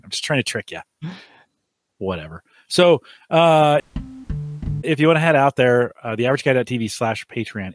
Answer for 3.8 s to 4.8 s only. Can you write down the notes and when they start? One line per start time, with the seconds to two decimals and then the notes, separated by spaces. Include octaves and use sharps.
3.96 C4
4.30 D3
4.62 G#1 D3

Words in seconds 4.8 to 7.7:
if you want to head out there, uh, the averageguy.tv slash Patreon,